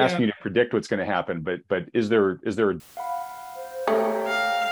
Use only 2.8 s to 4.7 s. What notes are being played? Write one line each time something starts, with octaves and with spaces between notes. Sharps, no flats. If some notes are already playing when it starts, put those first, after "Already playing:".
F5 F#5 B5
C5
A3 G4 C#5 G5 A#5
F5 A#6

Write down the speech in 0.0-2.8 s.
asking you to predict what's going to happen, but but is there is there a